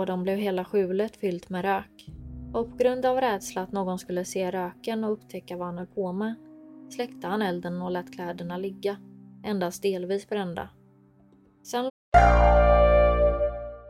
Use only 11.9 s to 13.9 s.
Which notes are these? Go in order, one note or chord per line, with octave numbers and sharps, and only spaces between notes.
A#1 D5 F5 G5